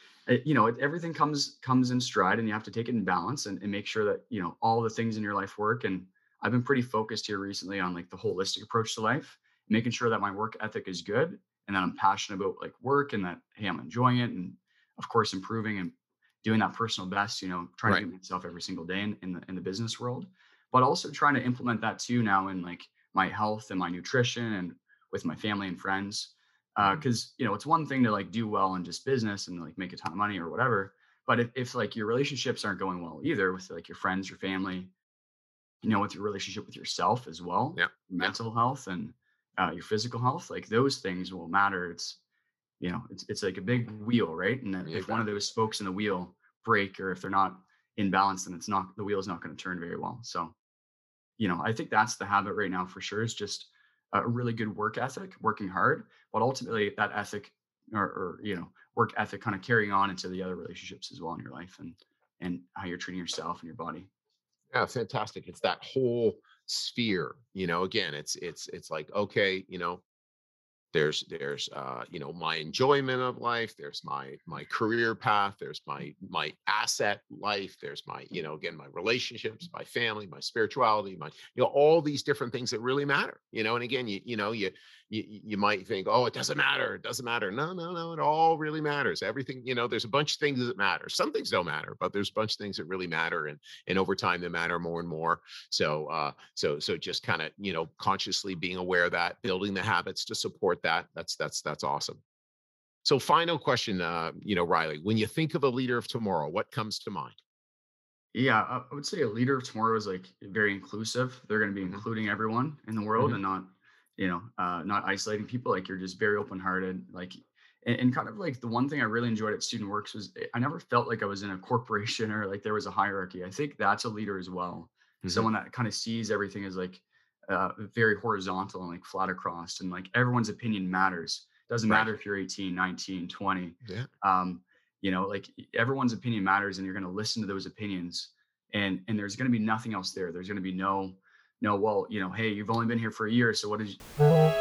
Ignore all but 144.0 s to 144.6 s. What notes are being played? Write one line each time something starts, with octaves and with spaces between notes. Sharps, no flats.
D3 G#4 C#5 E5
E3
D#3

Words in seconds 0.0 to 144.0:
it- you know, it, everything comes comes in stride, and you have to take it in balance and, and make sure that you know all the things in your life work. And I've been pretty focused here recently on like the holistic approach to life, making sure that my work ethic is good and that I'm passionate about like work and that hey, I'm enjoying it, and of course improving and doing that personal best. You know, trying Right. to get myself every single day in, in the in the business world, but also trying to implement that too now in like my health and my nutrition and with my family and friends because you know it's one thing to like do well in just business and like make a ton of money or whatever but if, if like your relationships aren't going well either with like your friends your family you know with your relationship with yourself as well Yeah. mental health and uh, your physical health like those things will matter. It's you know it's, it's like a big wheel right? And Yeah, if one of those spokes in the wheel break or if they're not in balance then it's not the wheel is not going to turn very well. So you know i think that's the habit right now for sure is just a really good work ethic working hard but ultimately that ethic or, or you know work ethic kind of carrying on into the other relationships as well in your life and and how you're treating yourself and your body Yeah, fantastic. It's that whole sphere. You know, again, it's it's it's like okay, you know, there's there's uh you know my enjoyment of life there's my my career path there's my my asset life there's my you know again my relationships my family my spirituality my you know all these different things that really matter you know and again you you know you you, you might think oh it doesn't matter it doesn't matter. No no no it all really matters. Everything you know there's a bunch of things that matter. Some things don't matter but there's a bunch of things that really matter and and over time they matter more and more. So uh so so just kind of you know consciously being aware of that building the habits to support that that's that's that's awesome so final question uh you know riley when you think of a leader of tomorrow what comes to mind yeah i would say a leader of tomorrow is like very inclusive they're going to be Mhm. including everyone in the world Mhm. and not you know uh not isolating people like you're just very open-hearted like and, and kind of like the one thing i really enjoyed at student works was i never felt like i was in a corporation or like there was a hierarchy i think that's a leader as well Mhm. someone that kind of sees everything as like uh, very horizontal and like flat across and like everyone's opinion matters. Doesn't Right. matter if you're 18 19 20 yeah. Um, you know like everyone's opinion matters and you're going to listen to those opinions and and there's going to be nothing else there. There's going to be no no well you know hey you've only been here for a year so what is